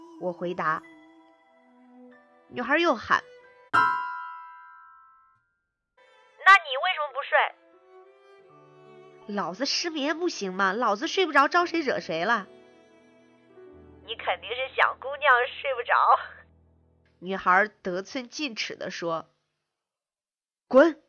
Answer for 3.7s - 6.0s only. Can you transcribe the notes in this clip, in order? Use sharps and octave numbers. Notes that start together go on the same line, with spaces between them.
B5 C6 E6 F6 G6